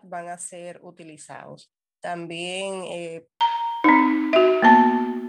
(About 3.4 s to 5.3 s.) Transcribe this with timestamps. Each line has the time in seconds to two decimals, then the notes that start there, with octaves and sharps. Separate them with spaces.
3.41 A#5
3.84 C4 D#4
4.33 F#4 E5
4.62 A#3 B3 A5